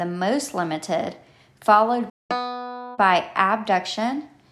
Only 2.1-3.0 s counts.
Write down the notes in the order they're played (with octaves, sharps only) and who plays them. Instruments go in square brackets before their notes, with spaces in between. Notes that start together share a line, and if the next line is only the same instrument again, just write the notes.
[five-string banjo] B3